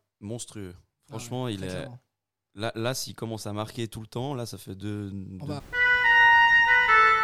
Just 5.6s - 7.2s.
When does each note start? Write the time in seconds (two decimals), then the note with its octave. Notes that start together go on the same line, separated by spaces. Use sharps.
5.73 B4
6.04 A#5
6.67 B4
6.88 A4